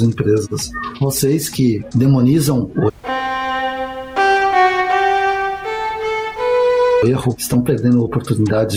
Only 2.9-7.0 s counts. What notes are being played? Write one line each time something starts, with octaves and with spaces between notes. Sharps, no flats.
C4
G4
F#4
G4
A4
A4
B4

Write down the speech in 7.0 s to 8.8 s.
erro estão perdendo a oportunidade